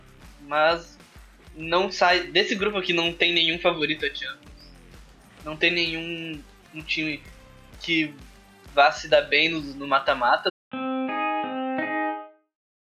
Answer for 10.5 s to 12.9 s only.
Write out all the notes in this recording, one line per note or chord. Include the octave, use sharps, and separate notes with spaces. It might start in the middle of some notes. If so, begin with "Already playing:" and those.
C4
D#4 G#4
C4
D#4 G#4